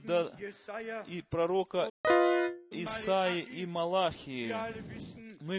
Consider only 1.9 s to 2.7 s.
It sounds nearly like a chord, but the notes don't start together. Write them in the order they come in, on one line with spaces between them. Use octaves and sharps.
D#5 B4 F4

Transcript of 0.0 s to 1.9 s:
до и пророка